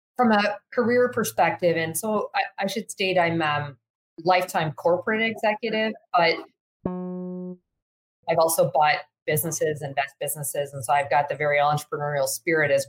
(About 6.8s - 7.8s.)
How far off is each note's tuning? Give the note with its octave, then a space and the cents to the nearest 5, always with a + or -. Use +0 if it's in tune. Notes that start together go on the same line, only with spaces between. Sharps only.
F#3 -35